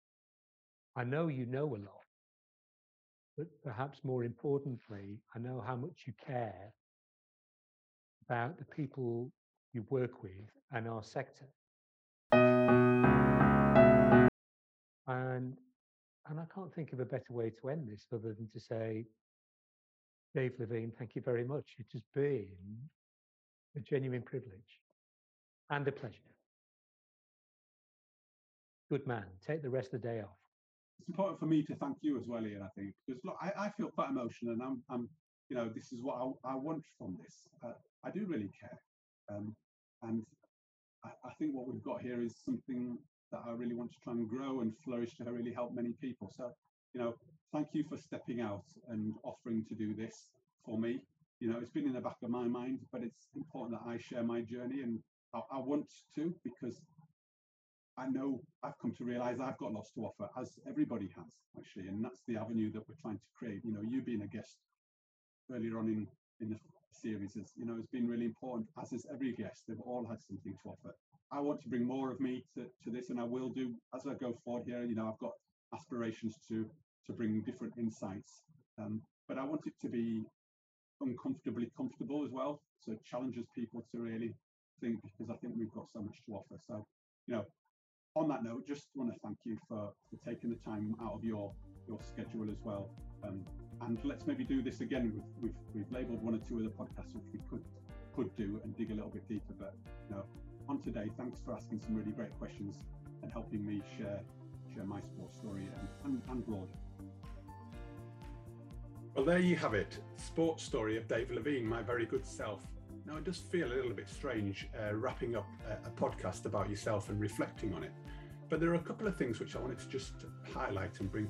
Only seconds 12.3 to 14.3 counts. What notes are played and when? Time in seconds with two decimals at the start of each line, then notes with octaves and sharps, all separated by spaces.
12.32 B2 D#5
12.68 B2
13.04 C#2
13.40 C#2
13.75 B2 E5
14.12 B2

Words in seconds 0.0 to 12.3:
I know you know a lot, but perhaps more importantly, I know how much you care about the people you work with and our sector.